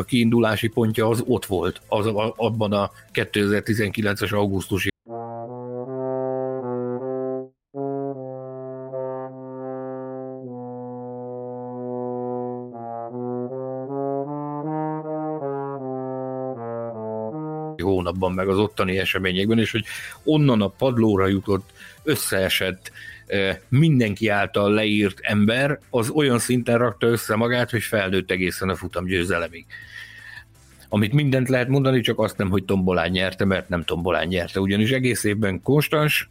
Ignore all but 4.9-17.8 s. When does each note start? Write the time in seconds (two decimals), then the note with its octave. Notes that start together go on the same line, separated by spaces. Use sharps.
5.08 A#2
5.46 B2
5.85 C3
6.61 B2
7.00 C3
7.76 C#3
8.14 C3
8.91 C3
9.29 C3
10.43 B2
12.72 A#2
13.11 B2
13.49 C3
13.87 C#3
14.25 D3
14.64 D#3
15.02 D#3
15.40 C#3
15.78 C3
16.54 A#2
16.92 A2
17.31 D#3